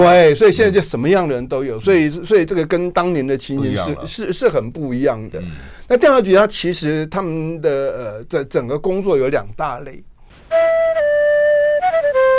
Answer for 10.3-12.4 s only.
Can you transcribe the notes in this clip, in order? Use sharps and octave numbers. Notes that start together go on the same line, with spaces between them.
E5
E5
D5
F#5
E5
D5
C5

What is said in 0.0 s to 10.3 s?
对，所以现在就什么样的人都有，所以所以这个跟当年的情形是是是很不一样的。那调查局它其实他们的呃整整个工作有两大类。